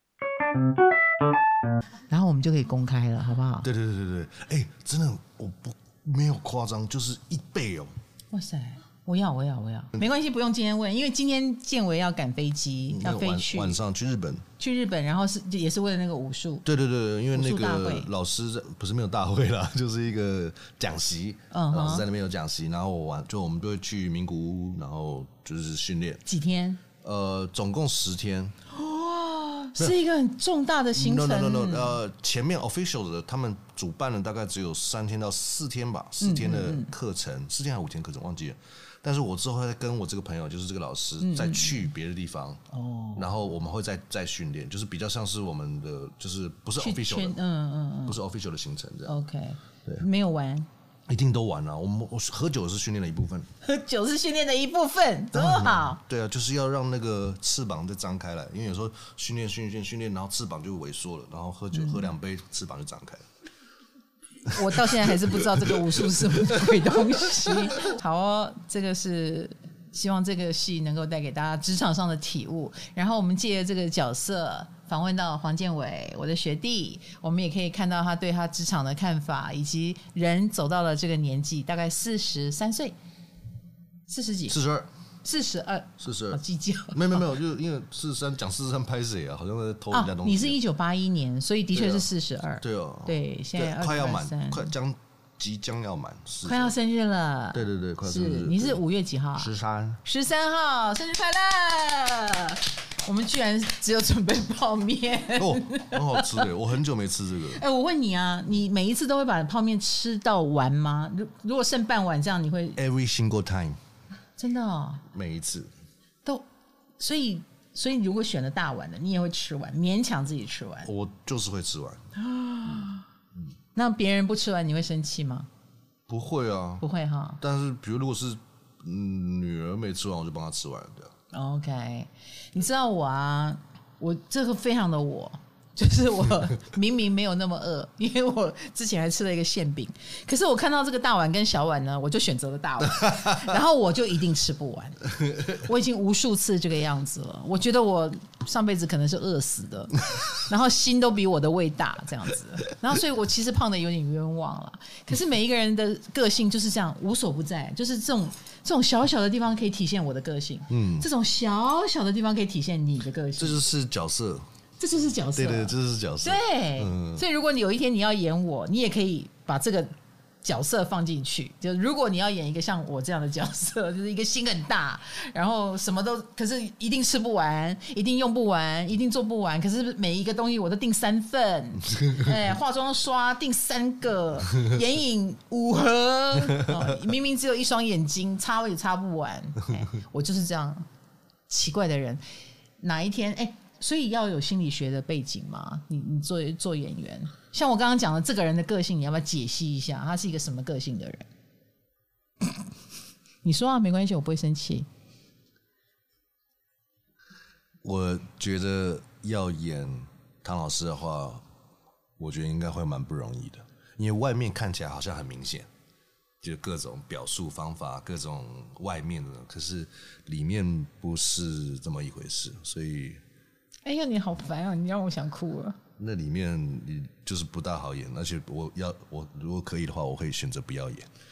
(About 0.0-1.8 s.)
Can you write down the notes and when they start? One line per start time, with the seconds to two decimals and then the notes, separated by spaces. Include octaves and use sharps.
0.22 C#5
0.40 D4
0.54 C3
0.78 F#4
0.91 E5
1.21 D3
1.33 A5
1.63 A#2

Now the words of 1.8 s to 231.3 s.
然后我们就可以公开了，好不好？对对对对对，哎，真的，我不没有夸张，就是一倍哦。哇塞，我要我要我要，没关系，不用今天问，因为今天建伟要赶飞机，要飞去晚上去日本，去日本，然后是也是为了那个武术。对对对，因为那个老师不是没有大会啦， 就是一个讲习，嗯，老师在那边有讲习，然后我晚，就我们就会去名古屋，然后就是训练几天？呃，总共十天。哇是一个很重大的行程。No no no no，呃，前面 official 的他们主办了大概只有三天到四天吧，四天的课程，四天还是五天课程忘记了。但是我之后会跟我这个朋友，就是这个老师，再去别的地方。哦、嗯。然后我们会再再训练，就是比较像是我们的，就是不是 official 的，嗯嗯嗯，不是 official 的行程这样。OK。对。没有玩。一定都玩了，我们我喝酒是训练的一部分，喝酒是训练的一部分，多好。对啊，就是要让那个翅膀再张开来，因为有时候训练训练训练，然后翅膀就萎缩了，然后喝酒、嗯、喝两杯，翅膀就张开了。我到现在还是不知道这个武术是什么鬼东西。好哦，这个是。希望这个戏能够带给大家职场上的体悟，然后我们借这个角色访问到黄建伟，我的学弟，我们也可以看到他对他职场的看法，以及人走到了这个年纪，大概四十三岁，四十几，四十二，四十二，四十二，好计较，没有没有没有，就因为四十三讲四十三拍谁啊？好像在偷人家东西。你是一九八一年，所以的确是四十二，对哦，对，现在快要满，快将。即将要满，快要生日了。对对对，快生日。你是五月几号？十三。十三号，生日快乐！我们居然只有准备泡面 哦，很好吃的，我很久没吃这个。哎、欸，我问你啊，你每一次都会把泡面吃到完吗？如如果剩半碗这样，你会？Every single time，真的、哦，每一次都，所以所以如果选了大碗的，你也会吃完，勉强自己吃完。我就是会吃完。嗯，那别人不吃完，你会生气吗？不会啊，不会哈。但是比如如果是嗯女儿没吃完，我就帮她吃完了，对啊。OK，你知道我啊，我这个非常的我，就是我明明没有那么饿， 因为我之前还吃了一个馅饼，可是我看到这个大碗跟小碗呢，我就选择了大碗，然后我就一定吃不完。我已经无数次这个样子了，我觉得我上辈子可能是饿死的，然后心都比我的胃大这样子，然后所以我其实胖的有点冤枉了。可是每一个人的个性就是这样，无所不在，就是这种。这种小小的地方可以体现我的个性，嗯，这种小小的地方可以体现你的个性，这就是角色，这就是角色，对对，这就是角色，对，嗯，所以如果你有一天你要演我，你也可以把这个。角色放进去，就如果你要演一个像我这样的角色， 就是一个心很大，然后什么都，可是一定吃不完，一定用不完，一定做不完。可是每一个东西我都订三份，哎，化妆刷订三个，眼影五盒，哦，明明只有一双眼睛，擦也擦不完。哎，我就是这样奇怪的人。哪一天，哎。所以要有心理学的背景嘛？你你做做演员，像我刚刚讲的这个人的个性，你要不要解析一下？他是一个什么个性的人？你说啊，没关系，我不会生气。我觉得要演唐老师的话，我觉得应该会蛮不容易的，因为外面看起来好像很明显，就各种表述方法，各种外面的，可是里面不是这么一回事，所以。哎呀，你好烦啊！你让我想哭了。那里面你就是不大好演，而且我要我如果可以的话，我会选择不要演，